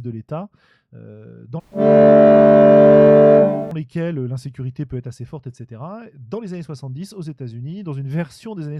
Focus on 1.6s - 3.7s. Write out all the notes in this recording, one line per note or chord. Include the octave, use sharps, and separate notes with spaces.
D3 G3 A3